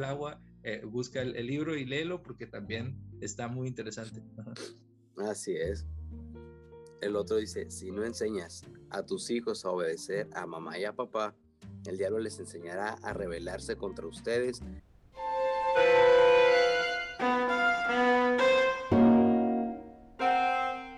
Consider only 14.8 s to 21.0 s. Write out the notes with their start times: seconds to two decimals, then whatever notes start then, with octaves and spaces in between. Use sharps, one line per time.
15.16 C5 A5
15.76 E3 F3 B4
16.43 F5 F#6
17.19 B3
17.50 F5
17.87 B3
18.38 C5
18.91 A#3 C#4 D#4 E4 F#4 A#4
20.19 C4 A#4 F#5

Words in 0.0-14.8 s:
agua, eh, busca el, el libro y léelo porque también está muy interesante. Así es. El otro dice, si no enseñas a tus hijos a obedecer a mamá y a papá, el diablo les enseñará a rebelarse contra ustedes